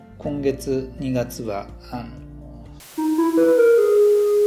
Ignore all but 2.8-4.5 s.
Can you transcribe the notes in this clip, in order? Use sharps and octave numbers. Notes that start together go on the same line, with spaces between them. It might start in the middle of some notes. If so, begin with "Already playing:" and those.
D#4
E4
B4
A#4
G#4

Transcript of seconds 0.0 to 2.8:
今月2月はあの